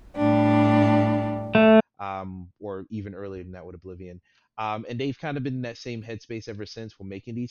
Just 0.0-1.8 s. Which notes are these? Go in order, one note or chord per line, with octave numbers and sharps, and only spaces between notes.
A2 G3 D4
A3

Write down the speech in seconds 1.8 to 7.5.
um, or even earlier than that with oblivion. Um, and they've kind of been in that same headspace ever since when making these